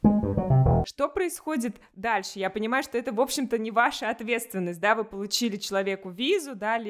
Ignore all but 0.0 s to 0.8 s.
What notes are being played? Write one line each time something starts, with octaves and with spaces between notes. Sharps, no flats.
G#3
G2
F#3
C3
E1